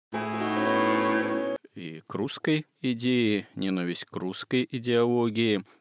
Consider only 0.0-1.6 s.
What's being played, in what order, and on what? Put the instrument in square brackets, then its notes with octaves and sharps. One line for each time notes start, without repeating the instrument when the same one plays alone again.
[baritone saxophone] A2 [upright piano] E4 G#4
[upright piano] E4
D#4 F#4
C#4
B3 D#4
C#4
C#4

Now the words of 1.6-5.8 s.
и к русской идее, ненависть к русской идеологии,